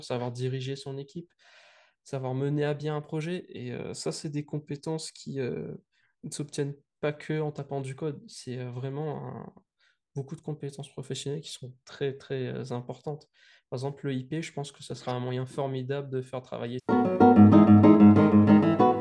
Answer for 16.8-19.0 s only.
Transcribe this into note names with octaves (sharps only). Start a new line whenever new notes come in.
B3 F#4 A#4
F#3
B3 F#4 A#4
G#2
E3 G#3 D#4 G#4
G#2
E3 G#3 D#4 G#4
G#2
D#3 G#3 D#4
G#2
D#3 G#3 D#4
E3
B3 F#4 B4